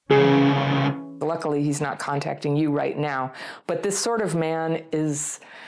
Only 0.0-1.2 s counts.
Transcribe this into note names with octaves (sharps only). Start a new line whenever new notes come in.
C2 C#3 E3 C#4 G#4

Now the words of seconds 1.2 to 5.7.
Luckily, he's not contacting you right now, but this sort of man is